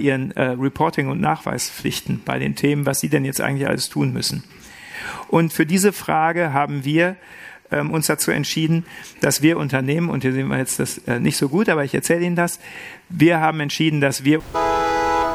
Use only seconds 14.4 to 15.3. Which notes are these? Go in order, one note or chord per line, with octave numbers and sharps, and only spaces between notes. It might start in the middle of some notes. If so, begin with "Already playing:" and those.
E4 G#4 A4 B4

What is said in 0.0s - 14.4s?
ihren äh, Reporting- und Nachweispflichten, bei den Themen, was sie denn jetzt eigentlich alles tun müssen. Und für diese Frage haben wir ähm, uns dazu entschieden, dass wir Unternehmen, und hier sehen wir jetzt das äh, nicht so gut, aber ich erzähle Ihnen das, wir haben entschieden, dass wir